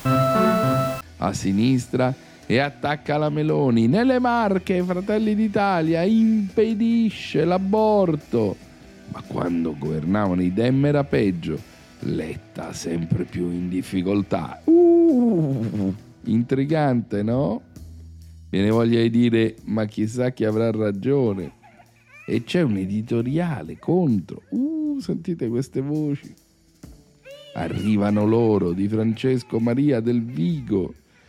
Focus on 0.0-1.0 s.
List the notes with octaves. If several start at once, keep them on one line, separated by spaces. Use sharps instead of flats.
C3 E5
F#3 A3
C3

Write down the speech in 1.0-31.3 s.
a sinistra e attacca la Meloni. Nelle Marche, Fratelli d'Italia impedisce l'aborto. Ma quando governavano i Dem era peggio Letta sempre più in difficoltà. Uh, intrigante, no? Viene voglia di dire, ma chissà chi avrà ragione. E c'è un editoriale contro. Uh, sentite queste voci. Arrivano loro di Francesco Maria del Vigo.